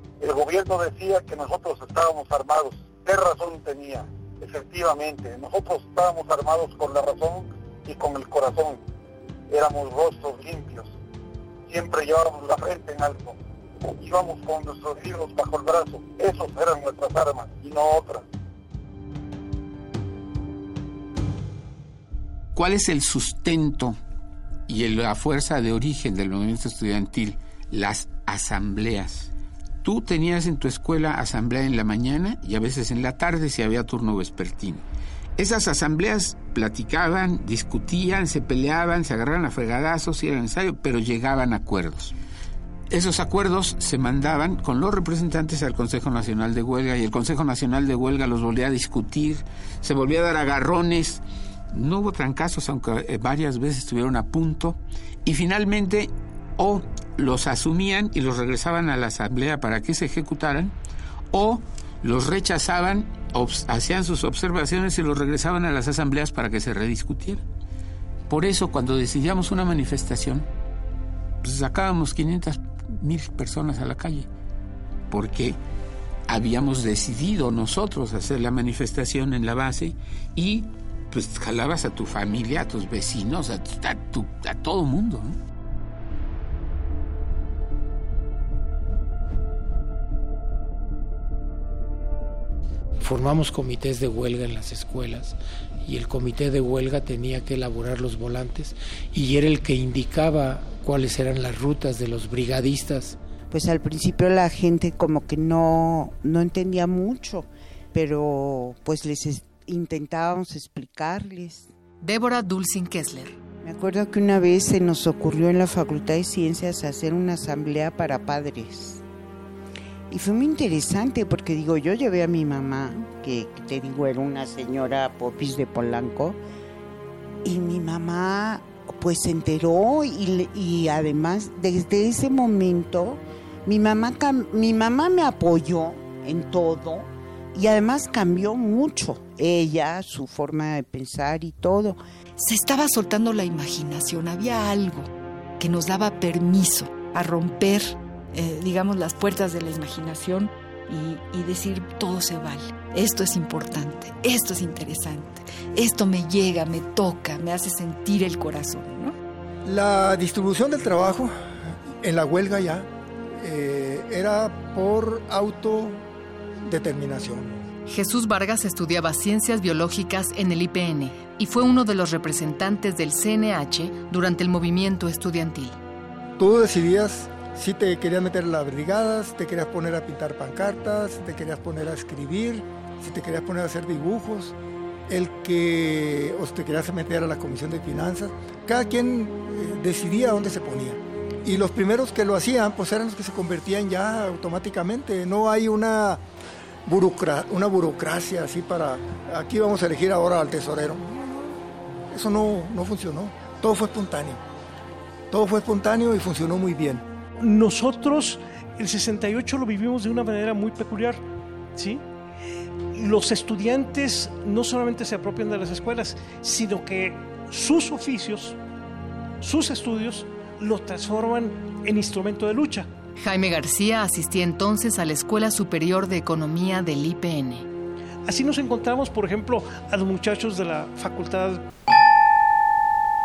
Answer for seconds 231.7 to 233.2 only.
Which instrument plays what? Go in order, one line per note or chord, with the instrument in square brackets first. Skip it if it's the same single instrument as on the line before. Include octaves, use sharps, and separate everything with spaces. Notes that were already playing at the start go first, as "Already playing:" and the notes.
[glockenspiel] G#5 A5 A6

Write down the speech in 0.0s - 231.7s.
El gobierno decía que nosotros estábamos armados. ¿Qué razón tenía? Efectivamente, nosotros estábamos armados con la razón y con el corazón. Éramos rostros limpios. Siempre llevábamos la frente en alto. Íbamos con nuestros libros bajo el brazo. Esos eran nuestras armas y no otras. ¿Cuál es el sustento y la fuerza de origen del movimiento estudiantil? Las asambleas. Tú tenías en tu escuela asamblea en la mañana y a veces en la tarde si había turno vespertino. Esas asambleas platicaban, discutían, se peleaban, se agarraban a fregadazos si era necesario, pero llegaban a acuerdos. Esos acuerdos se mandaban con los representantes al Consejo Nacional de Huelga y el Consejo Nacional de Huelga los volvía a discutir, se volvía a dar agarrones, no hubo trancazos, aunque varias veces estuvieron a punto, y finalmente o los asumían y los regresaban a la asamblea para que se ejecutaran, o los rechazaban, hacían sus observaciones y los regresaban a las asambleas para que se rediscutieran. Por eso, cuando decidíamos una manifestación, pues sacábamos 500 mil personas a la calle, porque habíamos decidido nosotros hacer la manifestación en la base y pues jalabas a tu familia, a tus vecinos, a, a, tu, todo mundo. ¿no? Formamos comités de huelga en las escuelas y el comité de huelga tenía que elaborar los volantes y era el que indicaba cuáles eran las rutas de los brigadistas. Pues al principio la gente como que no, no entendía mucho, pero pues les intentábamos explicarles. Débora Dulcin Kessler. Me acuerdo que una vez se nos ocurrió en la Facultad de Ciencias hacer una asamblea para padres. Y fue muy interesante porque digo, yo llevé a mi mamá, que te digo era una señora popis de Polanco, y mi mamá pues se enteró y, y además desde ese momento mi mamá, mi mamá me apoyó en todo y además cambió mucho ella, su forma de pensar y todo. Se estaba soltando la imaginación, había algo que nos daba permiso a romper, eh, digamos, las puertas de la imaginación y, y decir todo se vale. Esto es importante, esto es interesante, esto me llega, me toca, me hace sentir el corazón. ¿no? La distribución del trabajo en la huelga ya eh, era por autodeterminación. Jesús Vargas estudiaba ciencias biológicas en el IPN y fue uno de los representantes del CNH durante el movimiento estudiantil. Tú decidías si te querías meter a las brigadas, te querías poner a pintar pancartas, te querías poner a escribir, si te querías poner a hacer dibujos, el que o te querías meter a la comisión de finanzas. Cada quien eh, decidía dónde se ponía. Y los primeros que lo hacían, pues eran los que se convertían ya automáticamente. No hay una, una burocracia así para, aquí vamos a elegir ahora al tesorero. Eso no, no funcionó. Todo fue espontáneo. Todo fue espontáneo y funcionó muy bien. Nosotros, el 68 lo vivimos de una manera muy peculiar, ¿sí? Los estudiantes no solamente se apropian de las escuelas, sino que sus oficios, sus estudios, lo transforman en instrumento de lucha. Jaime García asistía entonces a la Escuela Superior de Economía del IPN. Así nos encontramos, por ejemplo, a los muchachos de la facultad,